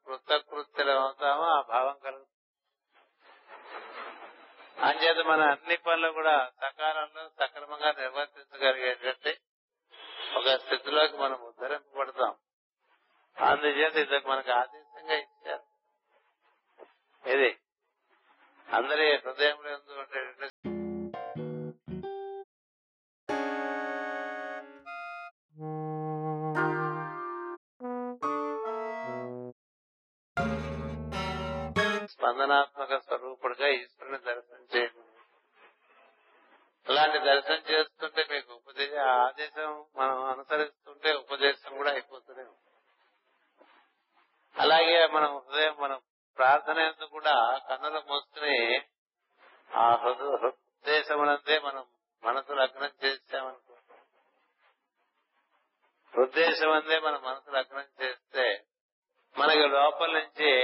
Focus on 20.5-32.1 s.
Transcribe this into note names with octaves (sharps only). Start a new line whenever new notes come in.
F2 G#3 F4 D5
A#4 C5 D5 F5 F#5 C6
D#3 A#3 F#4 B4
D#2 F#3
G4
C#4 D4 G#4 C#5 D#5 F#5
F5 D#6
D#3
D#4 F4 G4
B3
D4 A4 C#6 D#6
A#3 E5
B2
D#2 C3 A3 F5
F#3 G3 C4
G3 G#3 A4 D#5 C#6 G#6